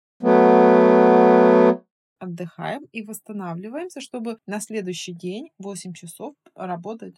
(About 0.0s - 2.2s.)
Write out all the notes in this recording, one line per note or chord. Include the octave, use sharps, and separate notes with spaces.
F#3 A3 B3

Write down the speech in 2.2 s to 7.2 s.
отдыхаем и восстанавливаемся, чтобы на следующий день 8 часов работать